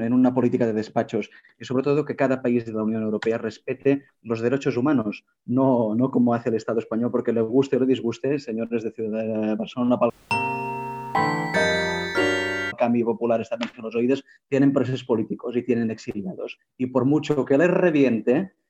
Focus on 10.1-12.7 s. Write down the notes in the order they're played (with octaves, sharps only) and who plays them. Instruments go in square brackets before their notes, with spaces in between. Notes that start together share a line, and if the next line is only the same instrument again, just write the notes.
[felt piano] C3 A#3 [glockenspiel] A#5
[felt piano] D3 E3 A3 [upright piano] G5 B5 C6 [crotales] B6
[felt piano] F2 F3 [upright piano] G3 A#4 D#5 [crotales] G6 A6 C#7
[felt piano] G2 C#5 [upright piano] D4 F#4 A#4 [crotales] F6 B6 F7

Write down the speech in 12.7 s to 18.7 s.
el cambio popular están en los oídos, tienen presos políticos y tienen exiliados. Y por mucho que les reviente,